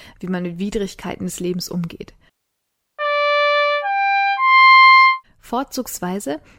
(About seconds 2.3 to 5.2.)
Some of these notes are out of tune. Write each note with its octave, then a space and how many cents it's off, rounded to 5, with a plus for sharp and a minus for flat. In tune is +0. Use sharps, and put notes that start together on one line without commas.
D5 -10
G5 +20
C6 +10